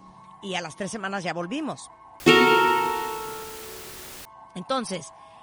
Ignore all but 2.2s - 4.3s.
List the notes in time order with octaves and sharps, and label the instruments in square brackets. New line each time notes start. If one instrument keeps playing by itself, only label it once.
[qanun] F#4 A4 A#4